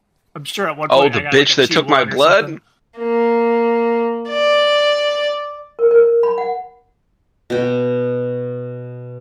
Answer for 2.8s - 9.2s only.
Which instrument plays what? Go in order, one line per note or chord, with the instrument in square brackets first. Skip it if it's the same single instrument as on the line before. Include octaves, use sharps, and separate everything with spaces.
[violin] A#3
D5
[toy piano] A#4
A#4
B5
F#5
[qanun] B2 G5